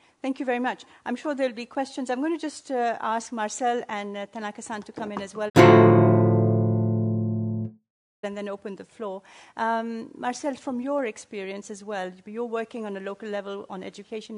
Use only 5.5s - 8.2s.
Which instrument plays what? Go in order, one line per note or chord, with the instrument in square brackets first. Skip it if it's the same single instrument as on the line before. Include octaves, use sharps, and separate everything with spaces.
[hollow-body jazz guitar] A2 D3 F3 A3 F#4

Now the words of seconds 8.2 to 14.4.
and then open the floor. Um, Marcel, from your experience as well, you're working on a local level on education